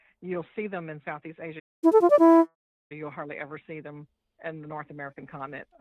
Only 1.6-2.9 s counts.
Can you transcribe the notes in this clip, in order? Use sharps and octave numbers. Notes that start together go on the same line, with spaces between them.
E4
A4
F4
D5
E4